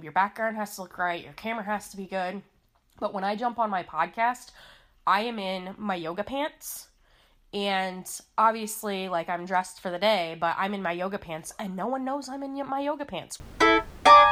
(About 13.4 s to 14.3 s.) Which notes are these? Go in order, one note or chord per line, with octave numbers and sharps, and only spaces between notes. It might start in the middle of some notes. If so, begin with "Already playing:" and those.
E4 A4
D4 G#5 A#5